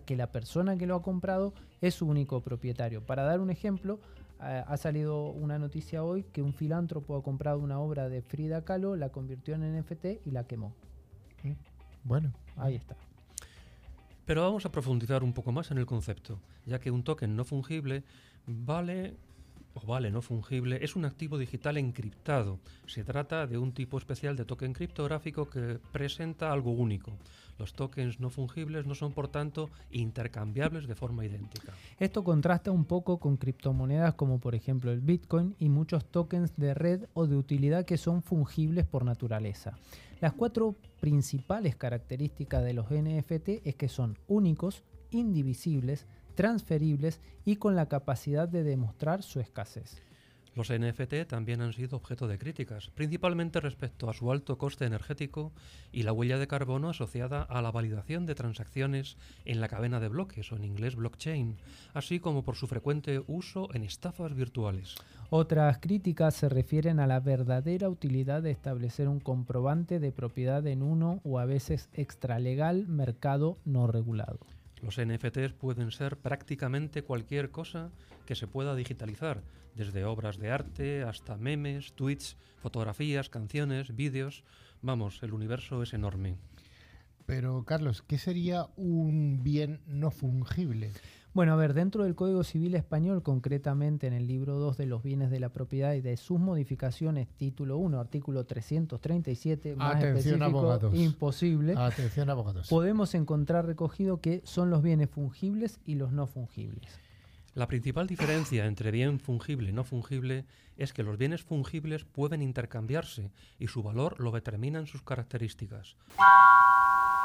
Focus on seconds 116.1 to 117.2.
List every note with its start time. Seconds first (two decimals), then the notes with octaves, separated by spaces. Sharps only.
116.18 G5 B5 C#6 F6 G6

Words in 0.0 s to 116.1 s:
que la persona que lo ha comprado es su único propietario. Para dar un ejemplo, ha salido una noticia hoy que un filántropo ha comprado una obra de Frida Kahlo, la convirtió en NFT y la quemó. Mm, bueno, ahí está. Pero vamos a profundizar un poco más en el concepto, ya que un token no fungible vale o vale no fungible es un activo digital encriptado. Se trata de un tipo especial de token criptográfico que presenta algo único. Los tokens no fungibles no son por tanto intercambiables de forma idéntica. Esto contrasta un poco con criptomonedas como por ejemplo el Bitcoin y muchos tokens de red o de utilidad que son fungibles por naturaleza. Las cuatro principales características de los NFT es que son únicos, indivisibles, transferibles y con la capacidad de demostrar su escasez. Los NFT también han sido objeto de críticas, principalmente respecto a su alto coste energético y la huella de carbono asociada a la validación de transacciones en la cadena de bloques o en inglés blockchain, así como por su frecuente uso en estafas virtuales. Otras críticas se refieren a la verdadera utilidad de establecer un comprobante de propiedad en uno o a veces extralegal mercado no regulado. Los NFTs pueden ser prácticamente cualquier cosa que se pueda digitalizar, desde obras de arte hasta memes, tweets, fotografías, canciones, vídeos. Vamos, el universo es enorme. Pero Carlos, ¿qué sería un bien no fungible? Bueno, a ver, dentro del Código Civil Español, concretamente en el libro 2 de los bienes de la propiedad y de sus modificaciones, título 1, artículo 337, más Atención, abogados. imposible. Atención, abogados. Podemos encontrar recogido que son los bienes fungibles y los no fungibles. La principal diferencia entre bien fungible y no fungible es que los bienes fungibles pueden intercambiarse y su valor lo determinan sus características.